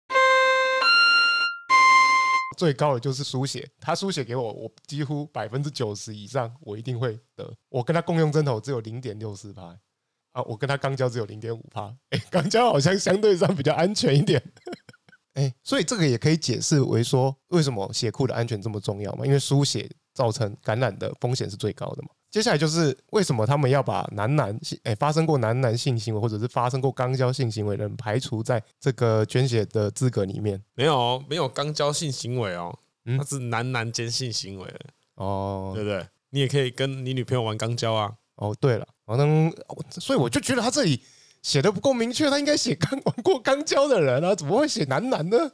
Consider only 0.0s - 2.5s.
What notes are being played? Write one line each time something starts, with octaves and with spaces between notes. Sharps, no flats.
C5
F6
C6